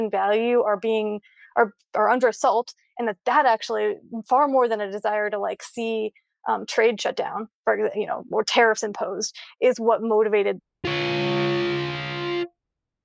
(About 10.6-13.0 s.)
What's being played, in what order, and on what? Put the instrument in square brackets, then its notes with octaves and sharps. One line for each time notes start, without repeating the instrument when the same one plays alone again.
[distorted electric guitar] F4 C#5